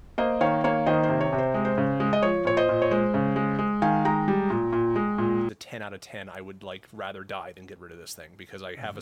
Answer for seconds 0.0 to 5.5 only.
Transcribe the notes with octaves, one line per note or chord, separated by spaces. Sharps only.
A#3 C5 D#5
D#3 C#5 F5
A#3 C#5 F5
D#3 C5 D#5
C5
C3
C#5
C3
C5
G#3
C5
C#3
G#3
D#5
F3 C#5
A#2 C#5
C5 D#5
A#2
C#5
G#3 C5
C#3
G#3
G#3
D#3 F5 G#5
G#3 G5 A#5
G3
A#2
A#2
G#3
A#2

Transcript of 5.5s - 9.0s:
a ten out of ten. I would like rather die than get rid of this thing because I have a